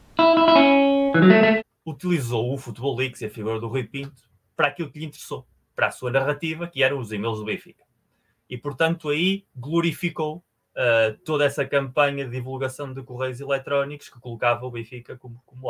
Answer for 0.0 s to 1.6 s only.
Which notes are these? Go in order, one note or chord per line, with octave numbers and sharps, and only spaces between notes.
E4
E4
E4
C#4
E3
F#3
A3
A3